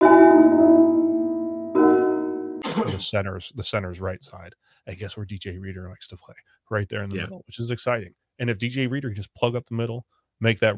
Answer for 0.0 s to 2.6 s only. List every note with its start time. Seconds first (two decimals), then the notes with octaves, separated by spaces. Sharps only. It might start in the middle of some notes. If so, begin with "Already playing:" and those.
0.01 E4 F#4 C#5 E5 G#5
0.30 D#4
0.51 D#4
0.59 E4
1.75 D#4 F#4 A#4 C#5 F#5